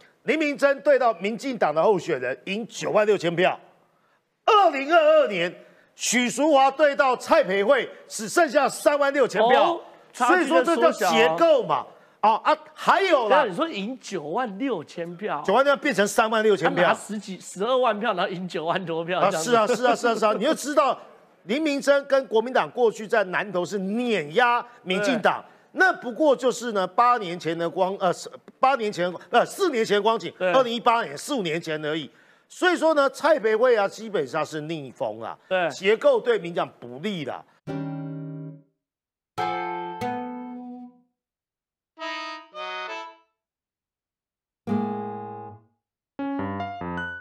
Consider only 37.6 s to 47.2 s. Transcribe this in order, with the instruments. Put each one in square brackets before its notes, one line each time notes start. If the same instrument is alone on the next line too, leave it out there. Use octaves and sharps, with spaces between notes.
[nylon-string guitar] D#3 G3 C#4 D4 G4
[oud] F3 [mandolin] A4 C5 A5 [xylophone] F#5 G#5 E6
[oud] B3
[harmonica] D#4 E4
F#3 D#5
E4 A4
[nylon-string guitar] A2 G#3 A#3
[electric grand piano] C#4
G2
F5
F2
F#6